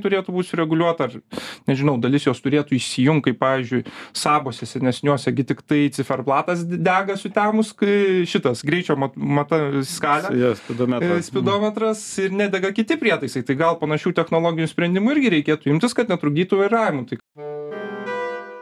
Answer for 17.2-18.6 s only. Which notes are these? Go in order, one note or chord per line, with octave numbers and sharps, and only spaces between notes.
D3
B2 G3 G#3
F4 G4 B4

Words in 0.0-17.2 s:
turėtų būti sureguliuota, ar, nežinau, dalis jos turėtų įsijungti, kaip, pavyzdžiui, sabose senesniuose, gi tik tai ciferblatas dega sutemus, kai šitas greičio mat, mata skalė. Ja, e, spidometras. Spidometras ir nedega kiti prietaisai, tai gal panašių technologinių sprendimų irgi reikėtų imtis, kad netrukdytų vairavimui. Tai